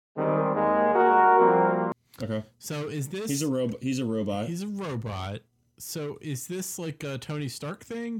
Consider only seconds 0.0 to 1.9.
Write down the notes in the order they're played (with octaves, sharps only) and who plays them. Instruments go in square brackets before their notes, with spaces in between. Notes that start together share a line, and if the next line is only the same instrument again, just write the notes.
[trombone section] D#3 G3 G#3 C4
D#2 G#3 A#3
F#4 A#4
F3 G3 A#3 C4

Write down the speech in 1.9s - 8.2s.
okay, So is this? he's a robot. He's a robot. he's a robot. So is this like a Tony Stark thing?